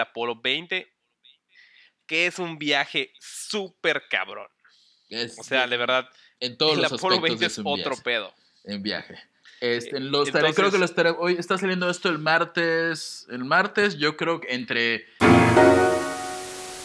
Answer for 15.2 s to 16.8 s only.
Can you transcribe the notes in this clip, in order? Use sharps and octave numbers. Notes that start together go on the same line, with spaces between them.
A1 F2 A#2
C#4 F#4 A#4 D#5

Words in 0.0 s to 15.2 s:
Apolo 20, que es un viaje súper cabrón. es- O sea, de verdad, en todos el los Apolo aspectos 20 es otro viaje, pedo. en viaje. Este, lo creo que lo estaré, hoy está saliendo esto el martes, el martes, yo creo que entre